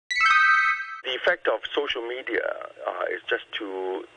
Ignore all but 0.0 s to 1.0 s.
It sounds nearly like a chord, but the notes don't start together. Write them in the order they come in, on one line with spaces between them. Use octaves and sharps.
B6 C#7 E6 G6 D#6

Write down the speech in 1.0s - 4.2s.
the effect of social media is just too